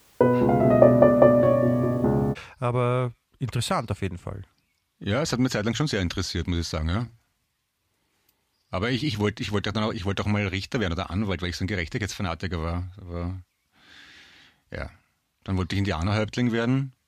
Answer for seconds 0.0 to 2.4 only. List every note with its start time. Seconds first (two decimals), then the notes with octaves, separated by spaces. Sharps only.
0.21 B2 B4
0.41 C#2
0.49 F5
0.60 B2 E5
0.70 D#5
0.82 B2 D5
1.01 B2 D5
1.22 B2 D5
1.43 B2 C#5
1.62 B2
1.83 B2
2.04 C#2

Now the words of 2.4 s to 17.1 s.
Aber interessant auf jeden Fall. Ja, es hat mir Zeit lang schon sehr interessiert, muss ich sagen, ja. Aber ich, ich wollte ich wollte auch, ich wollte auch mal Richter werden oder Anwalt, weil ich so ein Gerechtigkeitsfanatiker war. Aber ja, dann wollte ich Indianerhäuptling werden.